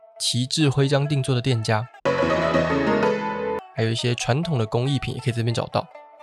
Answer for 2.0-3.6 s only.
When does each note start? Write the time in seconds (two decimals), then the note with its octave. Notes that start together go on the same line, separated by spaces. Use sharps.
2.05 F#1 B4 C#5
2.18 B4 C#5
2.22 E2
2.30 C#5 D#5
2.38 E3 D5 E5
2.54 E2 C#5 D#5
2.70 C#3 A4
2.87 G#3 A#4
3.03 A4 B4